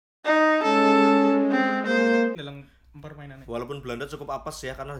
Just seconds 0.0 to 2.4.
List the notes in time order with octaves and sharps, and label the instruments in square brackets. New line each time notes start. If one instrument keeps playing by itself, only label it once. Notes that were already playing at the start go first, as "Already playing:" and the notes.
[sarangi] D#4
[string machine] G#3 [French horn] C#4 [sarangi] A4
[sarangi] C4
[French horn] A#3 [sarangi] C5